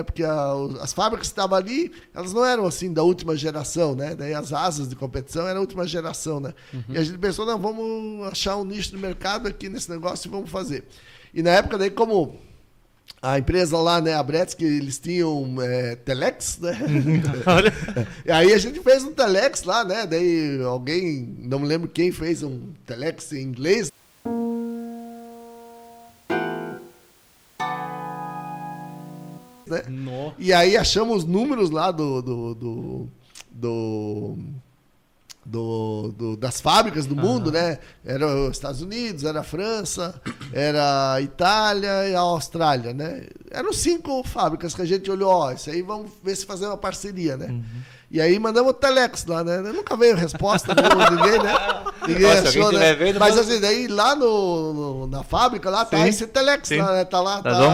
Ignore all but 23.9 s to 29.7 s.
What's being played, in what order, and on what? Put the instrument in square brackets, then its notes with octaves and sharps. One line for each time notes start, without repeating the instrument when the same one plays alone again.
[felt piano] A#3
[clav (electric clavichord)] E3 A3 B3 [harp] F4 G4 F#5
[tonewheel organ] D3 F3 [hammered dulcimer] B3 [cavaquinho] A4 F#5 D6 [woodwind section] G#5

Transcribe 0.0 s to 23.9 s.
Porque a- as fábricas que estavam ali, elas não eram assim da última geração, né? Daí as asas de competição eram a última geração, né? E a gente pensou, não, vamos achar um nicho de mercado aqui nesse negócio e vamos fazer. E na época daí, como a empresa lá, né, a Bretz, que eles tinham é, Telex, né? Olha. E aí a gente fez um Telex lá, né? Daí alguém, não me lembro quem fez um Telex em inglês,